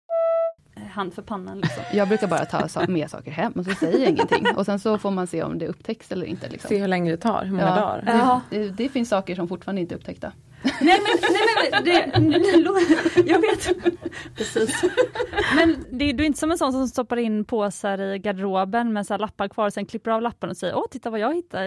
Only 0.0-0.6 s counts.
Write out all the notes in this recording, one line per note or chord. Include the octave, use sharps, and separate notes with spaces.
E5